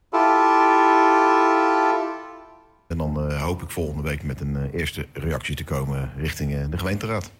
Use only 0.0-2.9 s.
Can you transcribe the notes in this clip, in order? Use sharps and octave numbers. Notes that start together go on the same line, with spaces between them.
E4 F4 G4 A4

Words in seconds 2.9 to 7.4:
En dan hoop ik volgende week met een eerste reactie te komen richting de gemeenteraad.